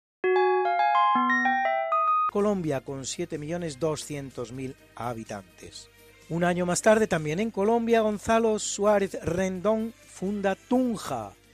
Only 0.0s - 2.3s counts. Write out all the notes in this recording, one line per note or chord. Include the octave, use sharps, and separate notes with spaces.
F#4
G#5
F5
G#5
C6
B3
A#6
G5
E5
D#6
D#6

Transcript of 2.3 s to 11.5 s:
Colombia con 7.200.000 habitantes. Un año más tarde, también en Colombia, Gonzalo Suárez Rendón funda Tunja,